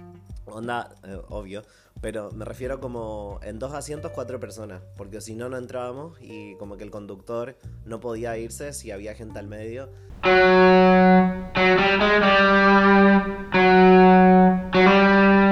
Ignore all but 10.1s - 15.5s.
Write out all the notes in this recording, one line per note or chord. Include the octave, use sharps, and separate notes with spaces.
F#3
F#3
G3
G#3
G3
F#3
F#3
G3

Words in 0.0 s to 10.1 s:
Onda, eh, obvio, pero me refiero como en dos asientos cuatro personas, porque si no, no entrábamos y como que el conductor no podía irse si había gente al medio.